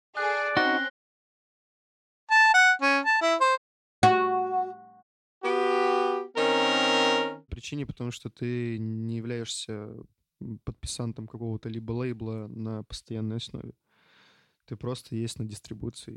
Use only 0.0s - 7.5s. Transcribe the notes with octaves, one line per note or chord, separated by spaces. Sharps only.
G#4 A4 D5 F#6
C4 C#4 D#4 F#4 F#6 A#6 G7
A5
F#5
C#4
A5
E4
C5
F#4
B3 F#4 G4
D#3 C4 C#4 A#4